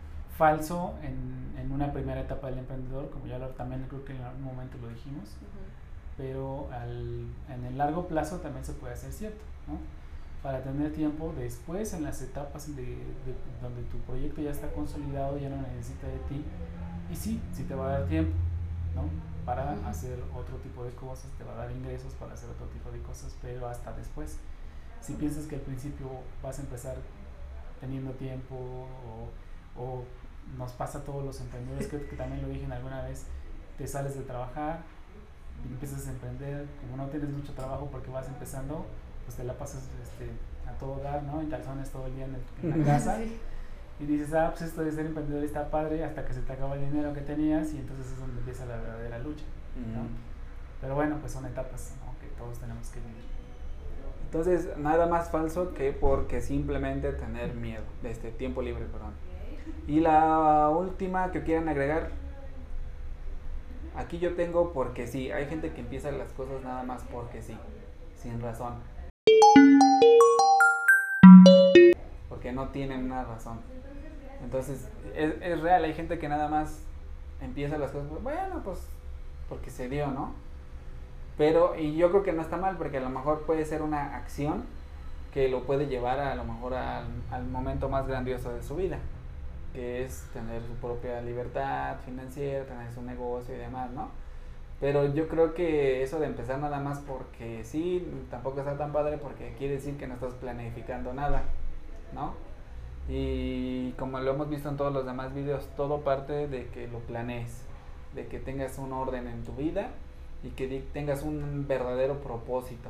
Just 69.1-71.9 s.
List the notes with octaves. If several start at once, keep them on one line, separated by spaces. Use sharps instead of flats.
A4
G#5
C#4
G5
A#4
C#6
G5
F6
G6
F#3
C#5
F4